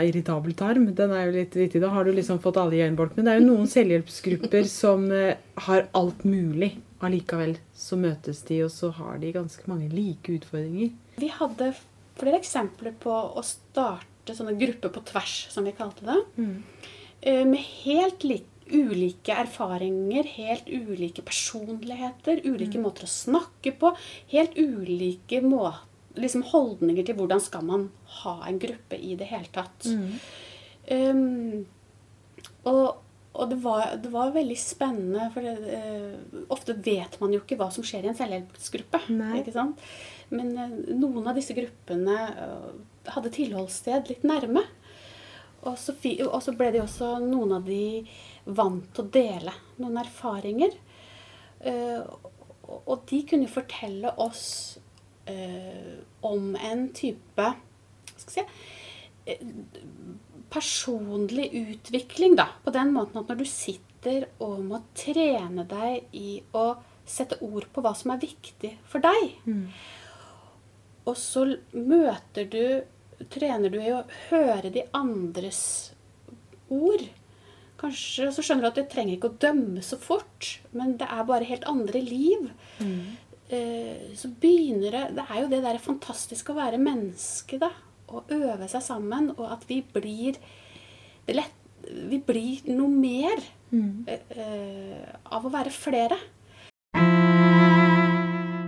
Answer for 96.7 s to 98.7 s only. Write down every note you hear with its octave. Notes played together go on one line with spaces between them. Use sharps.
F3 E4